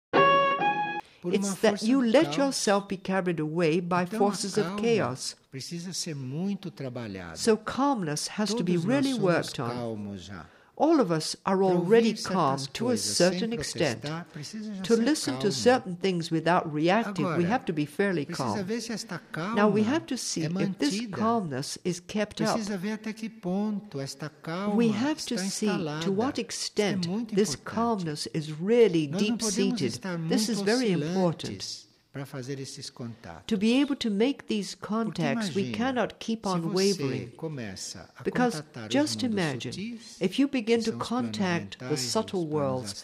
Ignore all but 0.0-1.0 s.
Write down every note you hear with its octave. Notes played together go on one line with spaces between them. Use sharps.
C#5
G#5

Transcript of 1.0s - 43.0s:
It's that you let yourself be carried away by forces of chaos. Precisa ser muito trabalhada. So calmness has to be really worked on. All of us are already calm to a certain extent. protestar, precisa já To listen to certain things without reacting, we have to be fairly calm. ver se esta calma Now we have to see if this calmness is kept up. Precisa ver até que ponto esta calma We have to see to what extent this calmness is really deep seated. This is very important. Oscilantes para fazer esses contatos. To be able to make these contacts, we cannot keep on wavering. Because just imagine, sutis, if you begin to são os planos contact the subtle worlds,